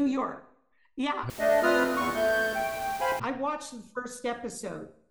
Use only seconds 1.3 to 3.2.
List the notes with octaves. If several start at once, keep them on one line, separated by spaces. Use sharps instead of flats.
A3 D4 D#5
C4 F4 B4 D#6 F6
E2 C#6
A3 G6
G5
C5 F5 G#5 B5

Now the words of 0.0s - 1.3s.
York. Yeah,